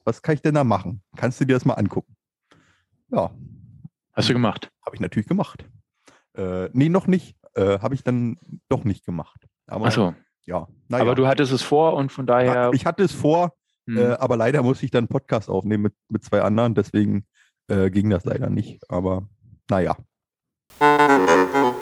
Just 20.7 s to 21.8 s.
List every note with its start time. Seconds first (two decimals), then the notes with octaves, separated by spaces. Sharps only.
20.81 D3
20.99 D3
21.08 C#3
21.17 F#2
21.26 E2
21.35 F#2
21.53 C#3
21.63 B2